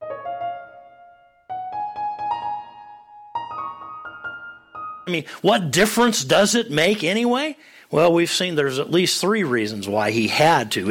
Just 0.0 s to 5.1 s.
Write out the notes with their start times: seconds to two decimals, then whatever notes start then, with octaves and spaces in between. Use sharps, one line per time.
0.01 D#5
0.10 C#5
0.25 F5
0.41 F5
1.50 F#5
1.72 G#5
1.96 G#5
2.19 G#5
2.31 A#5
2.42 G#5
3.35 A#5
3.51 D#6
3.58 C#6
3.81 D#6
4.05 F6
4.24 F6
4.75 D#6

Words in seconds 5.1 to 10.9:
I mean, what difference does it make anyway? Well, we've seen there's at least three reasons why he had to.